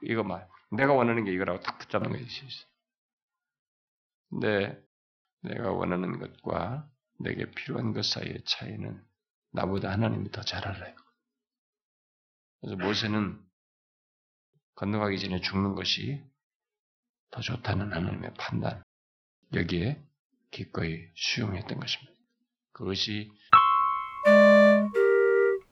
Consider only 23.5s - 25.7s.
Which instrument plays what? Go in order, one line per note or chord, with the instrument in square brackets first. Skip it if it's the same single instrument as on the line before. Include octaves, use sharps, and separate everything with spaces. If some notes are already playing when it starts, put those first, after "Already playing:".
[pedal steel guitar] C6 C#6 E6
[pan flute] G#3 [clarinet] D5
[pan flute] G4 [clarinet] A#4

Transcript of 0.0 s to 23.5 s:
이거 막 내가 원하는 게 이거라고 딱 붙잡는 것이 있어요. 근데 내가 원하는 것과 내게 필요한 것 사이의 차이는 나보다 하나님이 더잘 알아요. 그래서 모세는 건너가기 전에 죽는 것이 더 좋다는 하나님의 판단 여기에 기꺼이 수용했던 것입니다. 그것이